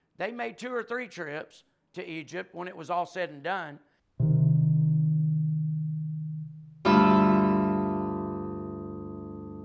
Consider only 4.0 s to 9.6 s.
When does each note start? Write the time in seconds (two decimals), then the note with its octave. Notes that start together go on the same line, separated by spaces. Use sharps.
4.20 C3 D#3
6.85 D2 G2 F4 E5 B5 E6